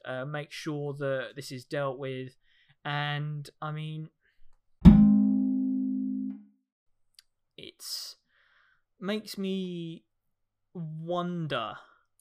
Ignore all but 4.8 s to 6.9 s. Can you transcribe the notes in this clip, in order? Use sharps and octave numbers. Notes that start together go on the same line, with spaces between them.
G#3 C4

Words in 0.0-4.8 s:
uh, make sure that this is dealt with. And I mean,